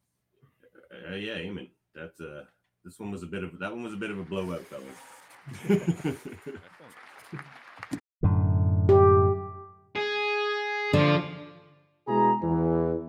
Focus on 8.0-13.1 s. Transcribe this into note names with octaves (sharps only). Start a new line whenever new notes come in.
F#2 A2 D3
G4
G#4
D3 F3 F4
B2 G#3 E4 G#4 A#5
E2 E3